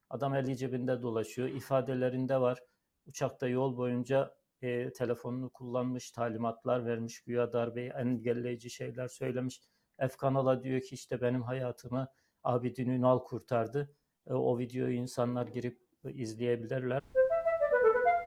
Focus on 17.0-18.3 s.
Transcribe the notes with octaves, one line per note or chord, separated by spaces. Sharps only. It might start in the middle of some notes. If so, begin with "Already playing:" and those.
C5
E5
E5
D5
B4
A4
B4
F5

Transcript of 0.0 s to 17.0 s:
Adam eli cebinde dolaşıyor. İfadelerinde var. Uçakta yol boyunca e, telefonunu kullanmış, talimatlar vermiş, güya darbeyi engelleyici şeyler söylemiş. F kanala diyor ki işte benim hayatımı Abidin Ünal kurtardı. E, o videoyu insanlar girip izleyebilirler.